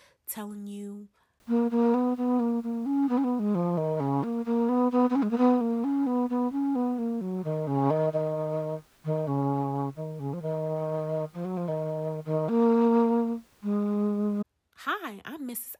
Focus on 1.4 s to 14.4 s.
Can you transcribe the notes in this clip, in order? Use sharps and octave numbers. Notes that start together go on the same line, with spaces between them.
A#3
A#3
B3
B3
A#3
A#3
C#4
B3
C#4
B3
G#3
F3
D#3
C#3
A#3
A#3
B3
B3
B3
C#4
G#3
A#3
B3
A#3
C#4
B3
B3
C#4
B3
A#3
F#3
D#3
C#3
D#3
D#3
D#3
C#3
D#3
C#3
F3
D#3
F3
F#3
F3
D#3
D#3
A#3
G#3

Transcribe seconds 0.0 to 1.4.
telling you,